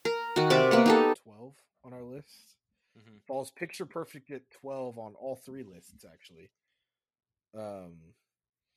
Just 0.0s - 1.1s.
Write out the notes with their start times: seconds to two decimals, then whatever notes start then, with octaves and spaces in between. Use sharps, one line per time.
0.05 A#4
0.36 D#3 F#4
0.50 C3 D5 E5 D6
0.71 A#3 B3 F#5
0.86 D#4 G4 A4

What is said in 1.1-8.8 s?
12 on our list. hmm falls picture perfect at 12 on all three lists actually um